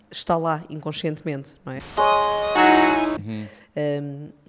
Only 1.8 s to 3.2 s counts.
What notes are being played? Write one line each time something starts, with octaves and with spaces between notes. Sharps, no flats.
G#3 C#5 D#5
F#3 D#4 E4 F#4 G#5